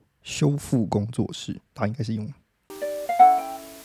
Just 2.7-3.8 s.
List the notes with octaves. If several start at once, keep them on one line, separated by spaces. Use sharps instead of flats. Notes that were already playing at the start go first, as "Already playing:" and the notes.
Already playing: D#4 G4
D5
F5
C#4 E4 A4 F#5
G5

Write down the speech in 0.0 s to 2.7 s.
修复工作室。他应该是用，